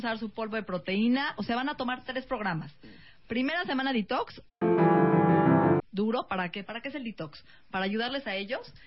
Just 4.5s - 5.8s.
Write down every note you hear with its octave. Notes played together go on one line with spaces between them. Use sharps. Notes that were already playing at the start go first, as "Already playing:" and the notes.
F3 A3
E3 G3
D3 F3
E3 G3
E3 G3
C3 E3
D3 F3